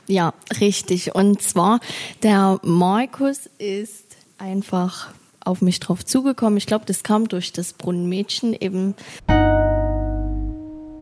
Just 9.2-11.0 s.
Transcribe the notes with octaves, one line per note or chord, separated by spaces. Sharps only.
G1 D#4 F#5